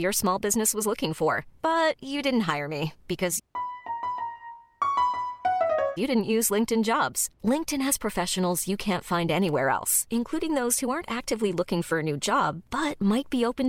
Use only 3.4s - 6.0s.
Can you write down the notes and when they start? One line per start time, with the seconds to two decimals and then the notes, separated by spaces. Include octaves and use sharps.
3.55 B5
3.86 A#5
4.03 B5
4.18 A#5
4.82 C#6
4.97 B5
5.14 B5
5.45 F#5
5.61 E5
5.69 D#5
5.78 C#5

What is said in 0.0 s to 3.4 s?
your small business was looking for. But you didn't hire me because